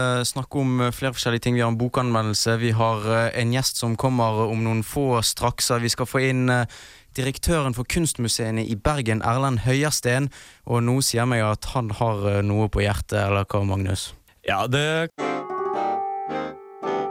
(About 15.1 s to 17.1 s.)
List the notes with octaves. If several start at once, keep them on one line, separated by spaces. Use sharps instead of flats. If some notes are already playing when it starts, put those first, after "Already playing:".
D3 G3 C4 F4 F#4 G#4 A4
F#4
G4
G#4
A#2 G3 A#3 D#4 F#4 G4 A4
D#2 D#3 G#3 C4
D2 C#3 E3 G3 B3 G4 A4